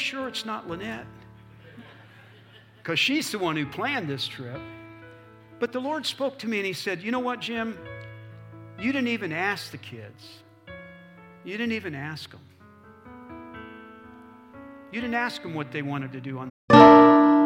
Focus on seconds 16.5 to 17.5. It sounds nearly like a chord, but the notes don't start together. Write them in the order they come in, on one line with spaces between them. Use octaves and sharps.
D5 D4 A#4 E4